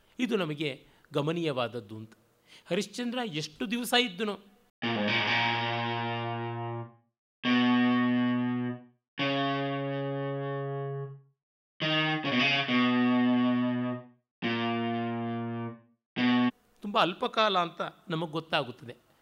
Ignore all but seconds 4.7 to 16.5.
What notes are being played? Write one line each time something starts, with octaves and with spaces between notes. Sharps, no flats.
A#2
G#2
A#2
G#2
A#2
B2
C#3
D#3
C#3
B2
C#3
B2
A#2
B2